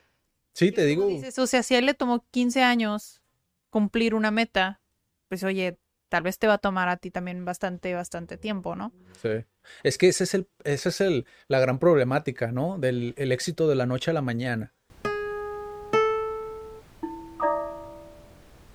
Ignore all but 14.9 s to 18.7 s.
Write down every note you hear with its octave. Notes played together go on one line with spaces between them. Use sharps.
G#4
A4
E4
E4 D5 E5 A#5 D6 D#6